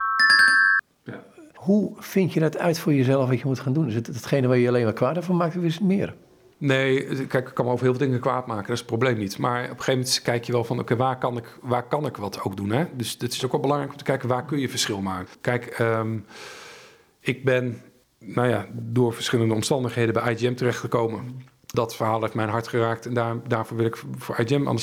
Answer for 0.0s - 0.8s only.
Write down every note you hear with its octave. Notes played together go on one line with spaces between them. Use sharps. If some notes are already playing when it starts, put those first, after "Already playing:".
Already playing: C#6 E6 G6
A6
G#6
G6
G#6